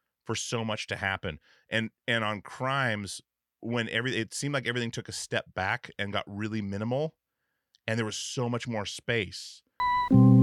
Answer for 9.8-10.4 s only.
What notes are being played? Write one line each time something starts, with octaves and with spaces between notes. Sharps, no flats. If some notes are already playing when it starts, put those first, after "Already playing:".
Already playing: B5
B2 G3 C4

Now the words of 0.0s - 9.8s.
for so much to happen. And and on crimes when every it seemed like everything took a step back and got really minimal and there was so much more space